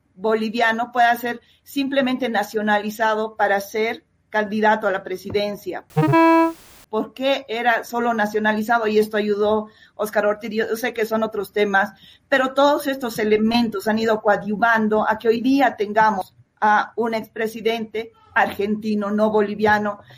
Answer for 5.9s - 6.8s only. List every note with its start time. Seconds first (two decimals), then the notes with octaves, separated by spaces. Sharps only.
5.97 D#3
6.02 D#4
6.07 C#3
6.12 E4